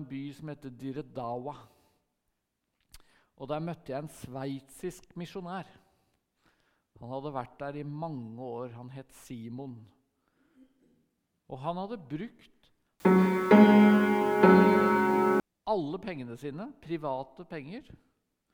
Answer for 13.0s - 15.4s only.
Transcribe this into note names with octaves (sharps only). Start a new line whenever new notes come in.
F#3
G#3
F#3